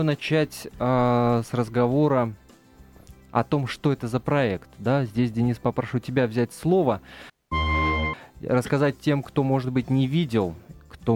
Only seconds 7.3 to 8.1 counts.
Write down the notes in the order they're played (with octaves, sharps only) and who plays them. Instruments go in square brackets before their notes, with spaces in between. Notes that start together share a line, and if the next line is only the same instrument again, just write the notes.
[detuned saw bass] D#2 [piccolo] C6